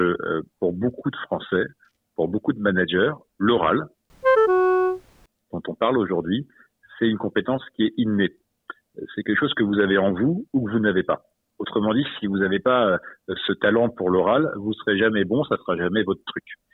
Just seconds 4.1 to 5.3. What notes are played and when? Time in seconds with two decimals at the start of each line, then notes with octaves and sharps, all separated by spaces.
4.25 C5
4.36 A4
4.48 F#4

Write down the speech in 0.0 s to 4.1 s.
euh, pour beaucoup de Français, pour beaucoup de managers, l'oral,